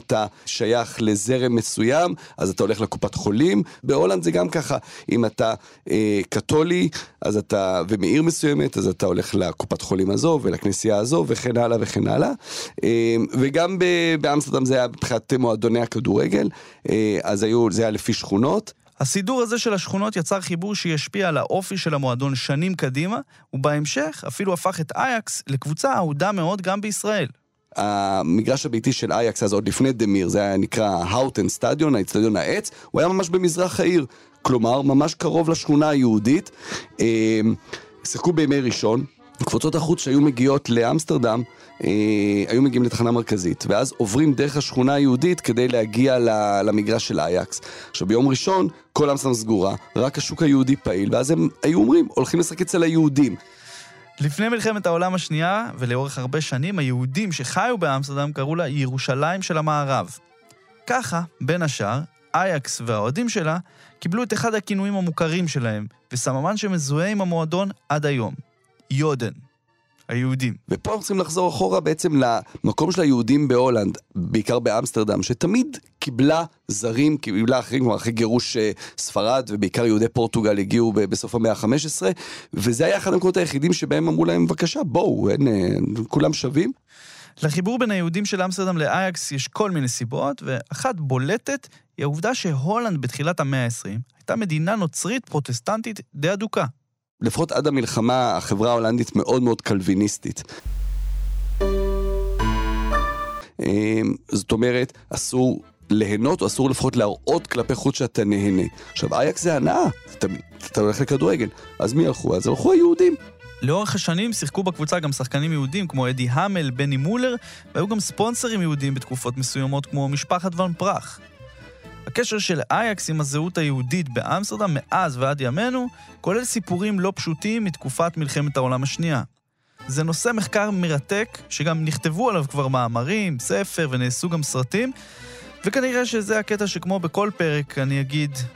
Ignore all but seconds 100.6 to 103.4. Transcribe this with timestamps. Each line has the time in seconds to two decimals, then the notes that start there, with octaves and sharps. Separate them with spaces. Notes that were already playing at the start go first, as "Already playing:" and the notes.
100.66 F#1
101.60 G3 D5
102.39 A2
102.91 D5 D6 A6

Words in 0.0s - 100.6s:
אתה שייך לזרם מסוים אז אתה הולך לקופת חולים. בהולנד זה גם ככה. אם אתה אה, קתולי אז אתה ומעיר מסוימת אז אתה הולך לקופת חולים הזו ולכנסייה הזו וכן הלאה וכן הלאה. אה, וגם באמסטרדם זה היה מבחינת מועדוני הכדורגל. אה, אז היו זה היה לפי שכונות הסידור הזה של השכונות יצר חיבור שישפיע על האופי של המועדון שנים קדימה, ובהמשך אפילו הפך את אייקס לקבוצה אהודה מאוד גם בישראל. המגרש הביתי של אייקס, אז עוד לפני דמיר, זה היה נקרא האוטן סטדיון, האצטדיון העץ, הוא היה ממש במזרח העיר, כלומר, ממש קרוב לשכונה היהודית. אה, שיחקו בימי ראשון, קבוצות החוץ שהיו מגיעות לאמסטרדם, אה, היו מגיעים לתחנה מרכזית, ואז עוברים דרך השכונה היהודית כדי להגיע למגרש של אייקס. עכשיו ביום ראשון, כל אמסטרדם סגורה, רק השוק היהודי פעיל, ואז הם היו אומרים, הולכים לשחק אצל היהודים. לפני מלחמת העולם השנייה, ולאורך הרבה שנים, היהודים שחיו באמסטרדם קראו לה ירושלים של המערב. ככה, בין השאר, אייקס והאוהדים שלה קיבלו את אחד הכינויים המוכרים שלהם, וסממן שמזוהה עם המועדון עד היום, יודן. היהודים. ופה אנחנו צריכים לחזור אחורה בעצם למקום של היהודים בהולנד, בעיקר באמסטרדם, שתמיד קיבלה זרים, קיבלה אחרים, כלומר אחרי גירוש אה, ספרד, ובעיקר יהודי פורטוגל הגיעו בסוף המאה ה-15, וזה היה אחד המקומות היחידים שבהם אמרו להם, בבקשה, בואו, אין, אה, כולם שווים. לחיבור בין היהודים של אמסטרדם לאייקס יש כל מיני סיבות, ואחת בולטת היא העובדה שהולנד בתחילת המאה ה-20 הייתה מדינה נוצרית פרוטסטנטית די אדוקה. לפחות עד המלחמה החברה ההולנדית מאוד מאוד קלוויניסטית.